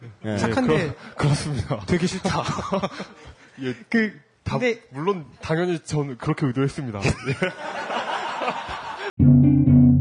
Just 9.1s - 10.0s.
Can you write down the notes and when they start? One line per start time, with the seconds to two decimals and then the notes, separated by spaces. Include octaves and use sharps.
9.19 F2 C#3 B3 C#4
9.43 C4 D4
9.66 F2 C#3 B3 C#4